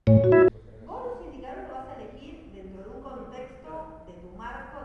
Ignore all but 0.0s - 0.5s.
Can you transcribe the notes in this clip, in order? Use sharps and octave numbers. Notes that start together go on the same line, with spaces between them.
A2 C#5
F#4
E4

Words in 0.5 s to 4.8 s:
cuestiones. Vos los indicadores los vas a elegir dentro de un contexto de tu marco